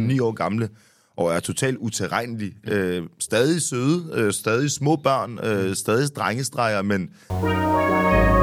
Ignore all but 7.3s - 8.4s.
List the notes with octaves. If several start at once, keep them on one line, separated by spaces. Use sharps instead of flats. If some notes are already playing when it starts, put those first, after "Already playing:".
Already playing: F#2
D#4 A#4
F#2
C#5
F#3
C#5
D#5
G#1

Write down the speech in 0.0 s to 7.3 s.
9 år gamle, og er totalt uterrenlige. Mm. Øh, stadig søde, øh, stadig små børn, øh, mm. stadig drengestreger, men